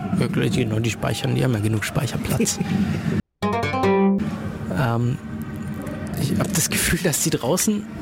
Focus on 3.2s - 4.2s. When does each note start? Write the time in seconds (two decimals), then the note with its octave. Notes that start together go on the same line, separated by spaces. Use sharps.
3.42 G#3
3.53 A#3
3.63 D3
3.73 C4
3.83 G3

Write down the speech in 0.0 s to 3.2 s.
Ja, genau, die speichern, die haben ja genug Speicherplatz.